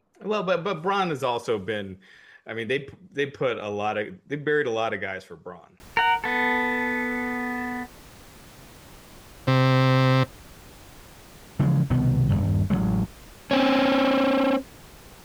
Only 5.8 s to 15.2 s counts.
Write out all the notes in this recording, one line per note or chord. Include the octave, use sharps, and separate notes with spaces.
A#4 F#5
B3 A4
C3
C#3 E3 F3 G#3
C2 B2 D#3 B3
D#1 C2 G2
A1 B2 F#3 G#3
C4 C#4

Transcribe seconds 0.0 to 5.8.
Well, but but Braun has also been. I mean, they they put a lot of they buried a lot of guys for Braun.